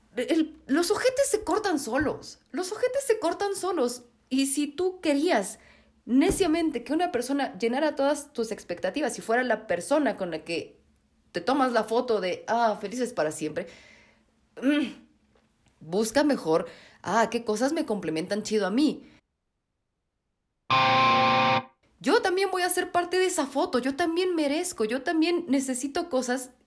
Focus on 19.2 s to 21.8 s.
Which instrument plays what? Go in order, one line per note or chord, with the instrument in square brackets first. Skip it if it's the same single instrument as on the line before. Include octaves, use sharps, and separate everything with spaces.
[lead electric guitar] A#2 C4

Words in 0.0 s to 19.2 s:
Los ojetes se cortan solos, los ojetes se cortan solos. Y si tú querías neciamente que una persona llenara todas tus expectativas y fuera la persona con la que te tomas la foto de, ah, felices para siempre, Mm, busca mejor, ah, qué cosas me complementan chido a mí.